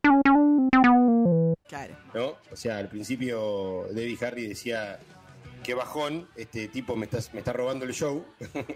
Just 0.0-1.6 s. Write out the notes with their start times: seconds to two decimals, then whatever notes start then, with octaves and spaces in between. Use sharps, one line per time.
0.04 D4
0.10 C#4
0.25 C#4
0.35 D4
0.58 C4
0.73 C4
0.84 B3
1.08 A#3
1.25 F3
1.32 E3